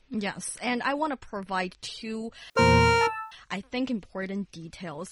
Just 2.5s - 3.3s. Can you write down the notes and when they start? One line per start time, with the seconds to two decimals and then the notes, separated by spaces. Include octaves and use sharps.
2.57 E2 A#2 A#4 C5 F6
3.01 A5 E6